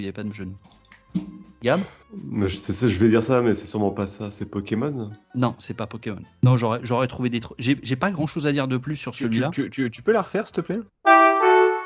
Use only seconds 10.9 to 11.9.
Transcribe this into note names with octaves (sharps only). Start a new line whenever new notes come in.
E4 G4
F#4 A4